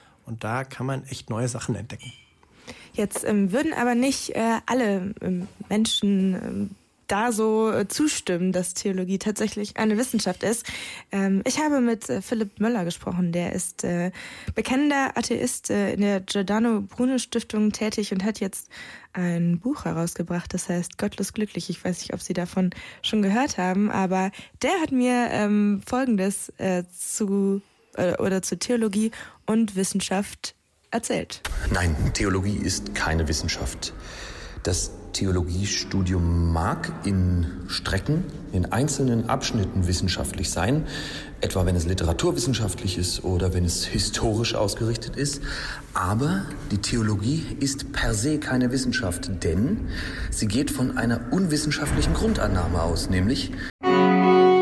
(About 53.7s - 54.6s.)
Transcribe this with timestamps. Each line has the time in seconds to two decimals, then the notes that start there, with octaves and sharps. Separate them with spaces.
53.84 C#3 F#3 B3 F#4
54.20 F#4